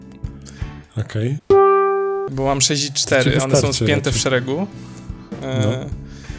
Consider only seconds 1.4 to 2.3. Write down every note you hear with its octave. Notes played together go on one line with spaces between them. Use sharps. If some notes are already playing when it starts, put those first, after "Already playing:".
G4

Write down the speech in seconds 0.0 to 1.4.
Okej.